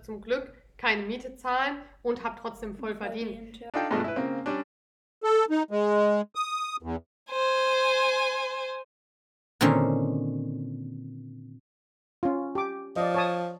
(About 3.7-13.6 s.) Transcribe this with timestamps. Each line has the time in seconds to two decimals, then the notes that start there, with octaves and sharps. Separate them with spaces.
3.74 D4 D#4 F4 A4 G5
3.91 G2 B2 G#3 A3 D4 A5
4.04 E4 B4
4.16 C#3 A#3 C4
4.46 G3 C#4 D4
5.23 A4
5.50 D#4
5.71 G#3
6.35 D#6
6.82 E2
7.31 C5 G#5
9.61 A#2 D3 D#3 C4 C#4
12.23 C#4 F4
12.55 G4 D6
12.96 F3 D5 D#5
13.14 C#5 A5 D#6